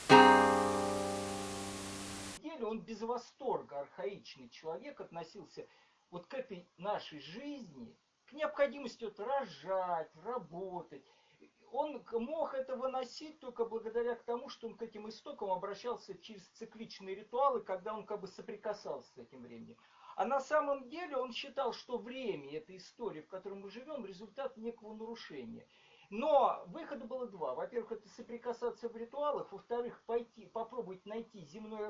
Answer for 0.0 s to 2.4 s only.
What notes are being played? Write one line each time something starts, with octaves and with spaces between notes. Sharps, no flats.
G2 G3 C4 G#4 A#5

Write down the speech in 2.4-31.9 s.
деле он без восторга, архаичный человек, относился вот к этой нашей жизни– к необходимости вот рожать, работать. Он мог это выносить только благодаря тому, что он к этим истокам обращался через цикличные ритуалы, когда он как бы соприкасался с этим временем. А на самом деле он считал, что время, эта история, в которой мы живем, результат некого нарушения. Но выхода было два. Во-первых, это соприкасаться в ритуалах. Во-вторых, пойти, попробовать найти земной